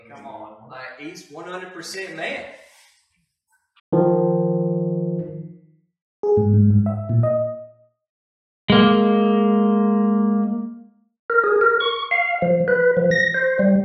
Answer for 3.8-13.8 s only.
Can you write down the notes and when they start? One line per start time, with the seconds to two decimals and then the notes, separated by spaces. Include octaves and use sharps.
3.93 D#3 F3
6.23 G#4
6.37 G#2
6.54 G#2
6.70 G#2
6.86 E5
7.09 A#2
7.23 D#5
8.70 G#3 A#3
11.30 A#4
11.44 G#4
11.61 A#4
11.80 C#6
12.11 F5
12.42 F3
12.68 B4
12.97 F3
13.11 A#6
13.34 C5
13.59 G3